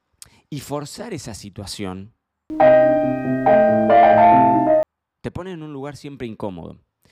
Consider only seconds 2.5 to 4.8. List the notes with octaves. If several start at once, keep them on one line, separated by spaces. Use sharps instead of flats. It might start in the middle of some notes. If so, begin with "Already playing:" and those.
Already playing: D#4
C3 D#5 G5
D4
C3
C3
A3 D#5 G5
A2
A3 D5 F5
D#5 G5
A2
F5 A5
C3
D#4
D#5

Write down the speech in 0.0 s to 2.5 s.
y forzar esa situación